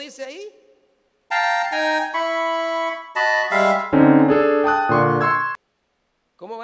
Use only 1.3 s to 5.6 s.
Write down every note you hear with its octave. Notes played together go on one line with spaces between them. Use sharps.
F5 G5 A5 A#5
D#4 G5 G#5 A#5
E4 B5 C#6
F#4 D#5 A5 B5
G3 G#3 E5 F5
D3 C4 C#4 D#4
D4 G#4 A4
G5 A5 D#6 F#6
A#2 D3 C6 C#6
C6 C#6 E6 G#6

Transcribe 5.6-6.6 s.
¿Cómo va